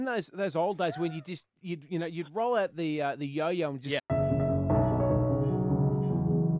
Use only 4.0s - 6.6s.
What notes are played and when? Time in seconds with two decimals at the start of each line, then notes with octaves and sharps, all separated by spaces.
4.10 F#1 E5
4.30 F#1
4.40 E5
4.49 F#2
4.70 B1 E5
4.90 B2
5.00 C#5
5.10 B1
5.29 C#3
5.49 F#3
5.69 C#2
5.89 F#3
6.10 E2
6.30 E2